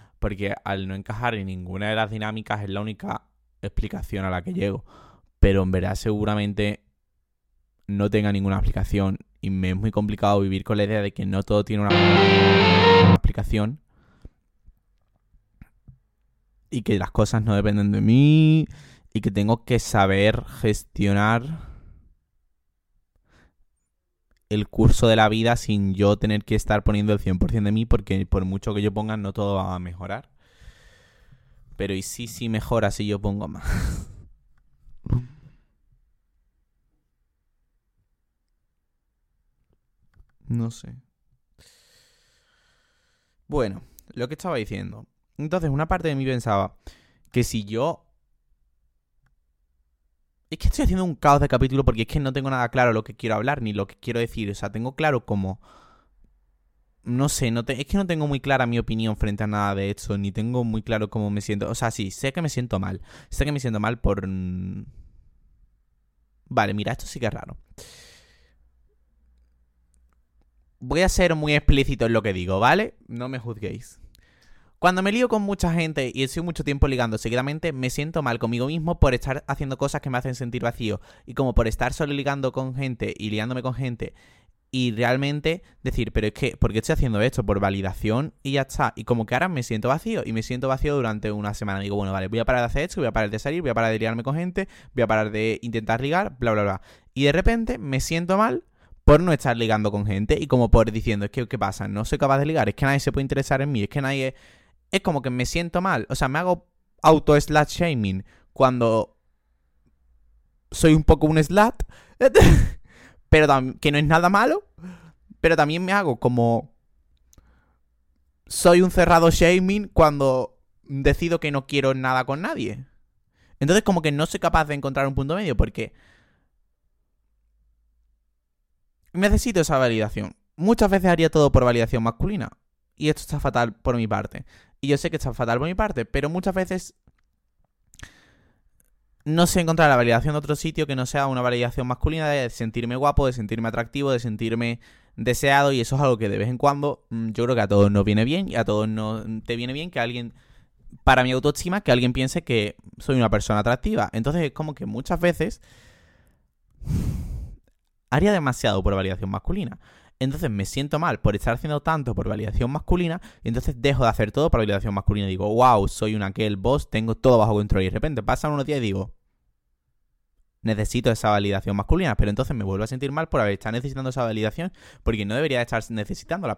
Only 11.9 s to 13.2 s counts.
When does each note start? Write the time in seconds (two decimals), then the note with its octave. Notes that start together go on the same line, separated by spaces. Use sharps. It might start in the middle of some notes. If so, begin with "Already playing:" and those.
Already playing: G2 F3 F4
12.16 G4
12.59 G2 F3 A4
12.81 A#4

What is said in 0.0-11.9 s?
Porque al no encajar en ninguna de las dinámicas es la única explicación a la que llego. Pero en verdad seguramente no tenga ninguna explicación. Y me es muy complicado vivir con la idea de que no todo tiene una